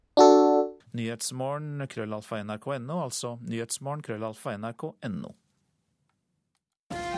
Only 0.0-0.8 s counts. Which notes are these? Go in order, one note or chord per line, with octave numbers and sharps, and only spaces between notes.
D4 F#4 A4